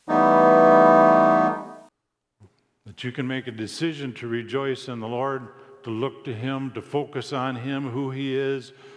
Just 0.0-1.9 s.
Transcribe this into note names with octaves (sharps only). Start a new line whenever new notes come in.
E3 G3 A3 B3 D#4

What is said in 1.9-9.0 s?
That you can make a decision to rejoice in the Lord, to look to Him, to focus on Him, who He is.